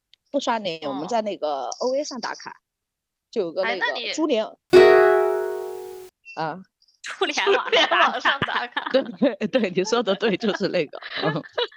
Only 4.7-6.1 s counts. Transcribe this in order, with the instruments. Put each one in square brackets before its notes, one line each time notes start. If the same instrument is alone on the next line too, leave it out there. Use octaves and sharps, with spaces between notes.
[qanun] F#4 G#4 A#4 E5